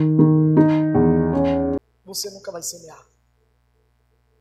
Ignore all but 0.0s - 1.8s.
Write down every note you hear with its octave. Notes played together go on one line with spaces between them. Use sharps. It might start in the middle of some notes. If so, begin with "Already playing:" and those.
Already playing: D#3
D#3
D#4
E2
C#4